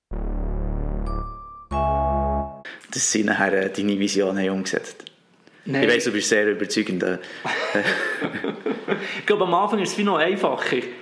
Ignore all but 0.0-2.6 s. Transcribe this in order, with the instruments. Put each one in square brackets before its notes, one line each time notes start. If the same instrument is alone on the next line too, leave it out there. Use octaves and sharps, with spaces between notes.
[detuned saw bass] D1
[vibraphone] D6
[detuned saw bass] C#2 [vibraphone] E5 G#5 C#6